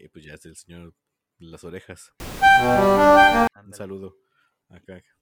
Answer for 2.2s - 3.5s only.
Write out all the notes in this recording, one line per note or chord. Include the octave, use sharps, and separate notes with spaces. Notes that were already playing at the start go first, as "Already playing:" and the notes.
G5
B2
G3
D4
G5
A#3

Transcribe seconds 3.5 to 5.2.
Un saludo acá.